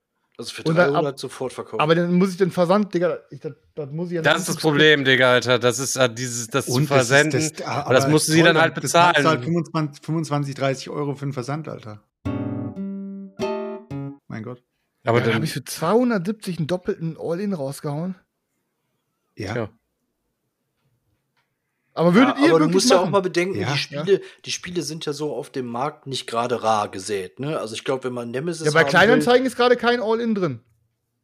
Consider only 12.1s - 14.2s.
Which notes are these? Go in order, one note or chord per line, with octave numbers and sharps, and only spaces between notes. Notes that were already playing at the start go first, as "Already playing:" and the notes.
G#2 B2 C#4 D4
G3
A3 F4 G4 A4 D#5 A5
C#3